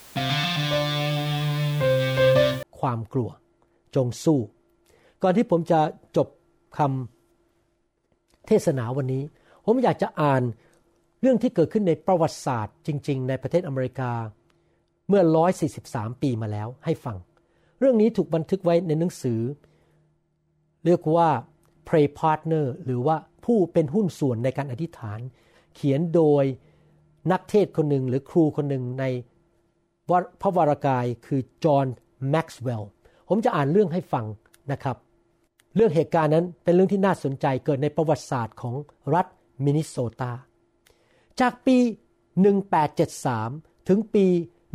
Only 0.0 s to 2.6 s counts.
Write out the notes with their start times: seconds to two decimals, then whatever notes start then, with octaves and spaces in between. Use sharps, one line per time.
0.17 C3 F5
0.29 D3
0.43 F3
0.57 D3
0.71 D5
1.80 C3 C5
2.17 C5
2.35 C3 D5